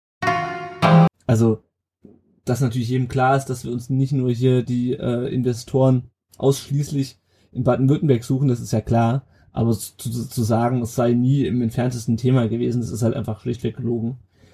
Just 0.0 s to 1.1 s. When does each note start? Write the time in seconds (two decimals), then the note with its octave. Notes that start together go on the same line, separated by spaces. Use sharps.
0.22 F4 F#4
0.82 E3 F3 G3 G#3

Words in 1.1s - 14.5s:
also, dass natürlich jedem klar ist, dass wir uns nicht nur hier die äh, Investoren ausschließlich in Baden-Württemberg suchen, das ist ja klar. Aber zu, zu sagen, es sei nie im entferntesten Thema gewesen, das ist halt einfach schlichtweg gelogen.